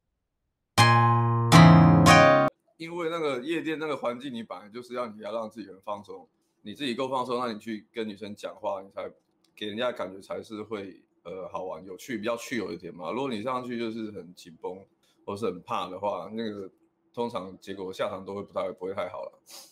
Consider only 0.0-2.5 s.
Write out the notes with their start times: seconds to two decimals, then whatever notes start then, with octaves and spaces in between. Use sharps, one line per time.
0.78 A#2 G#5 C6
1.52 E2 G#2 C#3 C5 B5
2.06 F4 C#5 D#5 F#5 G5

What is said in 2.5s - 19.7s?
因为那个夜店那个环境，你本来就是要你要让自己很放松，你自己够放松，那你去跟女生讲话，你才给人家感觉才是会呃好玩、有趣，比较趣有一点嘛。如果你上去就是很紧绷或是很怕的话，那个通常结果下场都会不太不会太好了。